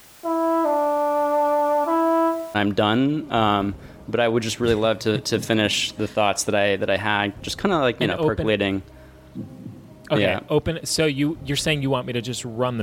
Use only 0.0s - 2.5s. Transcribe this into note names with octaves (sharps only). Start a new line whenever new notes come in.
E4
D4
E4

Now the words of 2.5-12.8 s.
I'm done. Um, but I would just really love to, to finish the thoughts that I that I had, just kind of like you An know open- percolating. Okay, Yeah. open. So you you're saying you want me to just run the